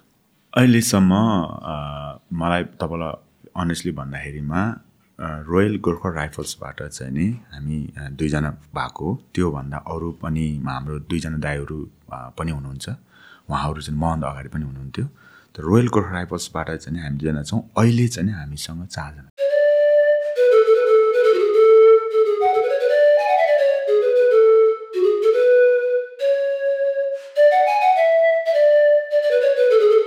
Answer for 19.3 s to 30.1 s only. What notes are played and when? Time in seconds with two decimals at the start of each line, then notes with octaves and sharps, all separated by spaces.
19.39 C#5
19.49 D5
20.36 B4
20.51 A4
20.66 A4
20.75 B4
20.86 A4
21.13 B4
21.24 A4
21.34 F#4
21.38 G#4
21.53 A4
22.12 A4
22.25 G#4
22.41 F#5
22.54 A4
22.63 B4
22.69 C#5
22.80 B4
22.89 D5
23.18 G#5
23.28 F#5
23.38 E5
23.47 D5
23.58 C#5
23.87 G#4
24.01 B4
24.15 B4
24.31 A4
24.94 F#4
25.03 G#4
25.23 A4
25.33 B4
26.20 C#5
27.36 D5
27.51 F#5
27.66 G#5
27.81 F#5
27.96 E5
28.46 E5
28.54 D5
29.11 D5
29.22 D5
29.31 B4
29.41 C#5
29.56 B4
29.70 A4
29.80 G#4
29.90 A4